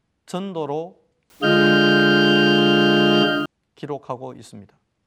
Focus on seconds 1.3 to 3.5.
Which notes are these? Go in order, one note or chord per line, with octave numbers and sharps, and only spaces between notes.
D3 G#3 F4 D#5 F6 G6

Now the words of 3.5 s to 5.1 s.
기록하고 있습니다.